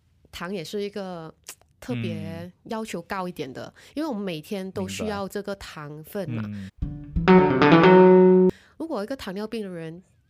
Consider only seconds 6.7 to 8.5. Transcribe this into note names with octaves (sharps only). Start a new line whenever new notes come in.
D3
E3
F#3
D3
C3
D3
E3
F#3